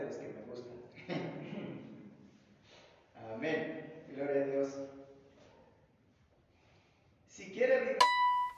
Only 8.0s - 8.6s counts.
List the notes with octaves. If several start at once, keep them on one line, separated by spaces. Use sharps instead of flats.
B5